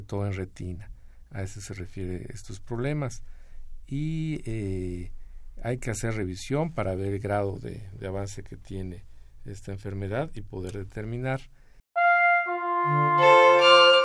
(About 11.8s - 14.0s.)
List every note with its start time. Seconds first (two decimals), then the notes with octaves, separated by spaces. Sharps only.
11.97 F5
12.48 F4
12.84 D3
13.19 A4 C5
13.61 D6 F6